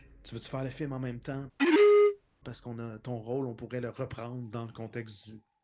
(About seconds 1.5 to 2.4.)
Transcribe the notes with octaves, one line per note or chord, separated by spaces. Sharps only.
C#4
F4
D#4
G#4